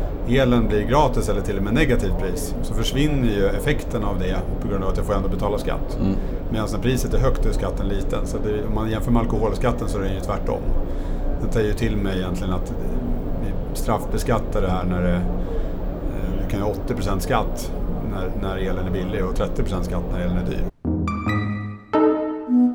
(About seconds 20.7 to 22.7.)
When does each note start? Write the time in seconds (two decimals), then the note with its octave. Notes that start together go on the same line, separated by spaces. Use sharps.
20.85 E2 G#2
21.08 D6
21.26 G#2 D#6 B6
21.93 D#4 A4
22.48 B3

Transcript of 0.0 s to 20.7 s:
elen blir gratis eller till och med negativt pris så försvinner ju effekten av det på grund av att jag får ändå betala skatt. Mm. Medan när priset är högt är skatten liten. Så det, om man jämför med alkoholskatten så är det ju tvärtom. Den tar ju till mig egentligen att vi straffbeskattar det här när det, ju 80% skatt när, när elen är billig och 30% skatt när elen är dyr.